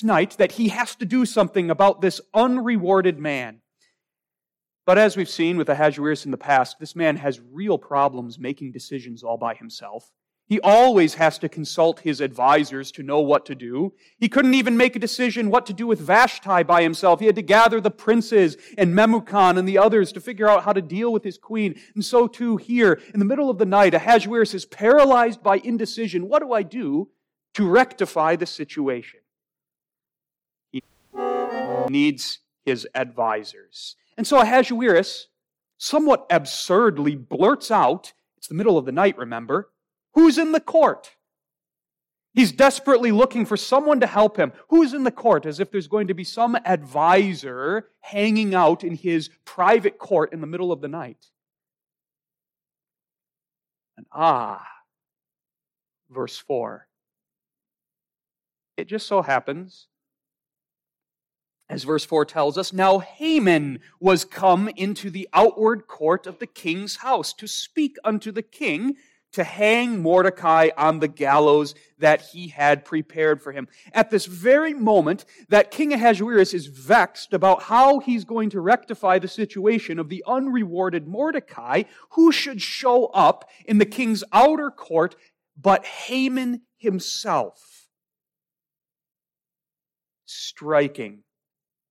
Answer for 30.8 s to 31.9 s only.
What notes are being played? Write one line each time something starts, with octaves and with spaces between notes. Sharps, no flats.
B3 C#4 G4 G#4
A#3 C4 A#4 A#5
C3 G3 B3 C#4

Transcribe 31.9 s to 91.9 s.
needs his advisors. And so Ahasuerus, somewhat absurdly, blurts out, it's the middle of the night, remember, who's in the court? He's desperately looking for someone to help him. Who's in the court? As if there's going to be some advisor hanging out in his private court in the middle of the night. And ah, verse 4. It just so happens, as verse 4 tells us, now Haman was come into the outward court of the king's house to speak unto the king to hang Mordecai on the gallows that he had prepared for him. At this very moment that King Ahasuerus is vexed about how he's going to rectify the situation of the unrewarded Mordecai, who should show up in the king's outer court but Haman himself. Striking.